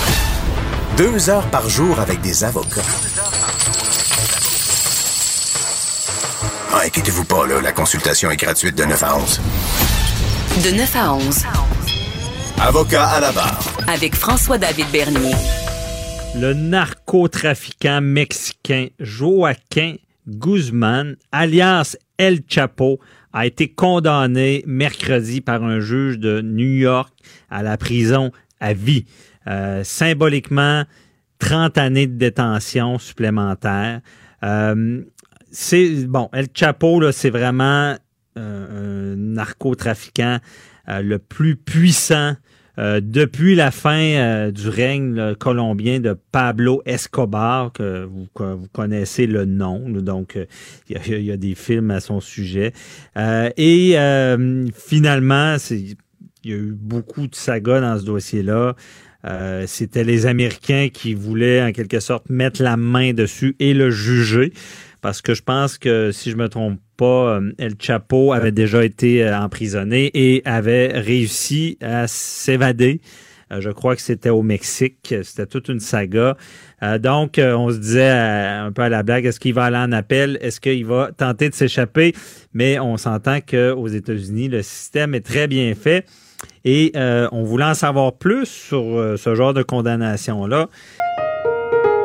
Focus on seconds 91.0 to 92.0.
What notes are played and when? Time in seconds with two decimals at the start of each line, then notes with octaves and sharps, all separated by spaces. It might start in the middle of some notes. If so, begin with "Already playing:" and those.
Already playing: F5
91.18 D#5
91.45 A#4
91.72 A#4
91.84 G#4